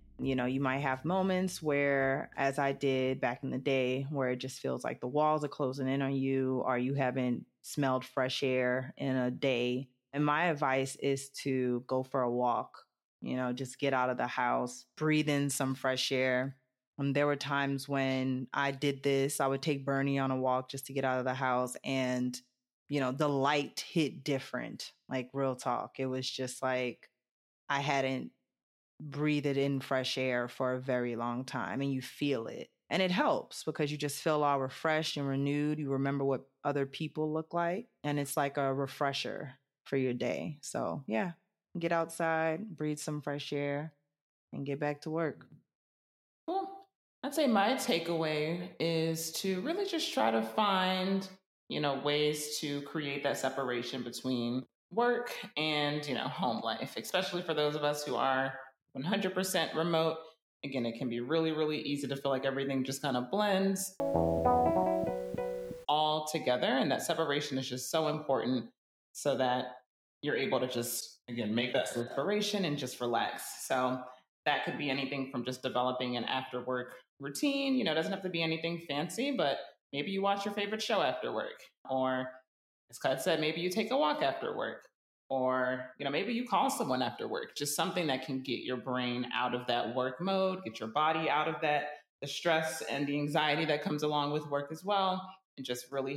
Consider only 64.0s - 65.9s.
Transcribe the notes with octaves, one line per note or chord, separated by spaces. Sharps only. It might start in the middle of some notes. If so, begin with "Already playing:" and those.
Already playing: E3 C#4
E2
F#2 B3
E4
F#3
E4
F#3 B4
F#3 B4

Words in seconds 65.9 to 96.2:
all together. And that separation is just so important so that you're able to just again make that separation and just relax. So that could be anything from just developing an after work routine. You know it doesn't have to be anything fancy but maybe you watch your favorite show after work. Or as Kat said maybe you take a walk after work. Or you know maybe you call someone after work. Just something that can get your brain out of that work mode get your body out of that the stress and the anxiety that comes along with work as well and just really